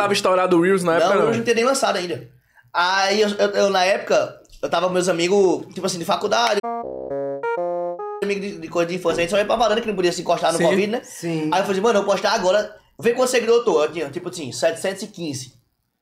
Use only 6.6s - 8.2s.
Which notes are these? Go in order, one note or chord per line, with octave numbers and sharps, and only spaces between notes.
A#3
C2
C#3
A#4
F3
G#4